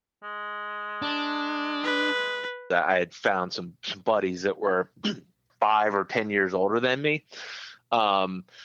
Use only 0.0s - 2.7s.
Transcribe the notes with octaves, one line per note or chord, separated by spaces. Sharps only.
G#3
D4
B4